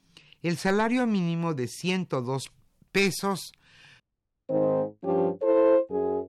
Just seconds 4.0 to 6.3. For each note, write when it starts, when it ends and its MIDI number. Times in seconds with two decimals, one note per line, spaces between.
4.50 4.83 44
4.50 4.83 51
4.50 4.83 60
4.50 4.83 63
4.50 4.83 72
5.04 5.29 43
5.04 5.29 53
5.04 5.29 61
5.04 5.29 67
5.42 5.77 64
5.42 5.77 69
5.42 5.77 72
5.91 6.20 42
5.91 6.20 68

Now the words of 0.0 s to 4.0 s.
el salario mínimo de 102 pesos